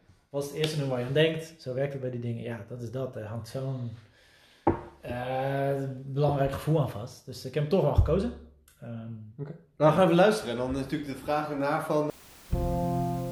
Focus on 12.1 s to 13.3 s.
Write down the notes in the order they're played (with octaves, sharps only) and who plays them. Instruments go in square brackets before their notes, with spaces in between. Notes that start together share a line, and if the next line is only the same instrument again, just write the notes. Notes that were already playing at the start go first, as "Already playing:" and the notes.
[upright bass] C3 [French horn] F3